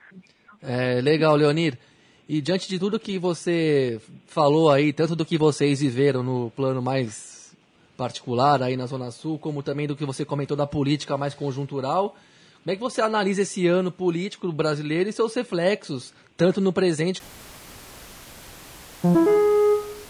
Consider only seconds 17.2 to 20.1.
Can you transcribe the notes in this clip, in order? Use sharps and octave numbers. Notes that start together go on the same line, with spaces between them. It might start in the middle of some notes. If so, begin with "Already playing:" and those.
F3
E4
G#4